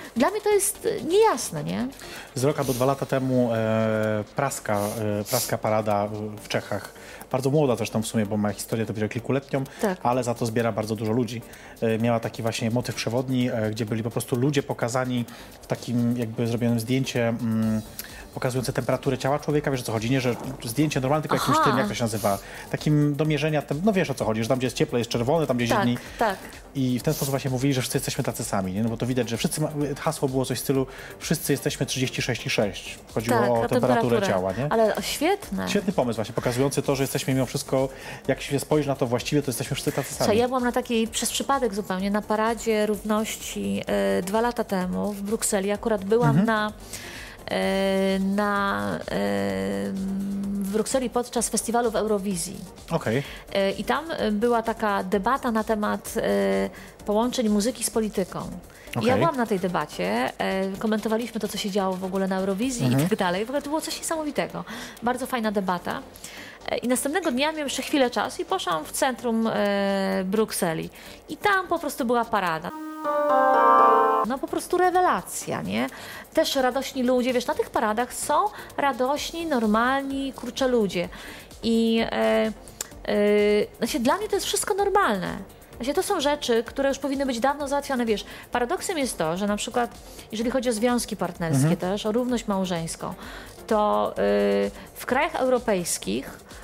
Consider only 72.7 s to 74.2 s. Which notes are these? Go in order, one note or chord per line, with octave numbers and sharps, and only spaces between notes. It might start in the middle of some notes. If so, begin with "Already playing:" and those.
Already playing: D#4
D4
C4
A#3
A3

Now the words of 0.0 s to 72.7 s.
dla mnie to jest e, niejasne, nie? Z rok albo dwa lata temu e, praska, e, praska parada w Czechach, bardzo młoda zresztą w sumie, bo ma historię dopiero kilkuletnią, Tak. ale za to zbiera bardzo dużo ludzi. E, miała taki właśnie motyw przewodni, e, gdzie byli po prostu ludzie pokazani w takim jakby zrobionym zdjęcie mm, pokazujące temperaturę ciała człowieka, wiesz o co chodzi, nie, że zdjęcie normalne, tylko jakimś Aha. tym, jak to się nazywa, takim do mierzenia, tem- no wiesz o co chodzi, że tam gdzie jest ciepło jest czerwone, tam gdzie Tak, zimniej. tak. I w ten sposób właśnie mówili, że wszyscy jesteśmy tacy sami, nie? No bo to widać, że wszyscy, ma, hasło było coś w stylu wszyscy jesteśmy 36,6. Chodziło Tak, o o temperaturę temperaturę. ciała, nie? Ale świetne. Świetny pomysł właśnie, pokazujący to, że jesteśmy mimo wszystko, jak się spojrzy na to właściwie, to jesteśmy wszyscy tacy sami. Słuchaj, ja byłam na takiej, przez przypadek zupełnie, na paradzie równości e, dwa lata temu w Brukseli. Akurat byłam Mhm. na, na, e, w Brukseli podczas festiwalu w Eurowizji. Okej, E, I tam e, była taka debata na temat e, połączeń muzyki z polityką. I Ja byłam na tej debacie, e, komentowaliśmy to, co się działo w ogóle na Eurowizji Mhm. i tak dalej. W ogóle to było coś niesamowitego. Bardzo fajna debata. E, I następnego dnia miałam jeszcze chwilę czasu i poszłam w centrum e, Brukseli. I tam po prostu była parada.